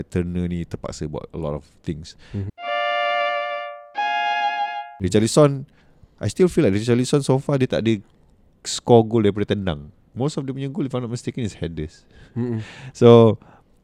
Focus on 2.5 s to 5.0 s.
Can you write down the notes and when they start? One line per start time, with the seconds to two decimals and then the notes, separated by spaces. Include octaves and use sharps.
2.61 D5 F5
3.96 F5 G#5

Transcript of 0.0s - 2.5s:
Turner ni terpaksa buat a lot of things Mhm.